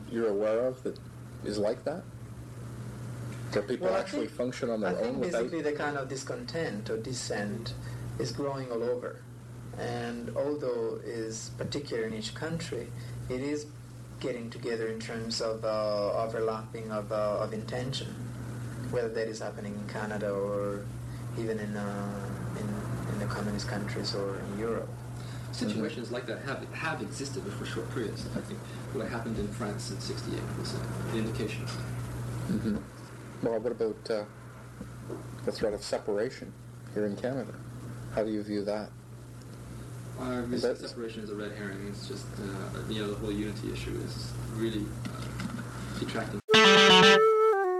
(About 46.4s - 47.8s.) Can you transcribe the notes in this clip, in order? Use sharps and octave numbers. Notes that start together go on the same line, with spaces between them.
A4
A3
G3
G3
F#3
G3
G4
F#4